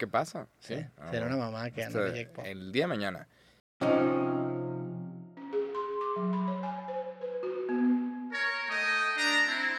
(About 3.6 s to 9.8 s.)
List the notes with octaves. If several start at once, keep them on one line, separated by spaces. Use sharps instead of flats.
C3 F3 C#4 D#4
C#4
G#4
C6
D6
F#3
B5
C#5
G#5
C5
B4
F#4
B3
A#4 C#5
A3 D#5 G5 D#6
D4 A#5
C4 E4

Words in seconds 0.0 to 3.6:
¿qué pasa? Sí, Ah, será bueno. una mamada que gane Este. El día de mañana.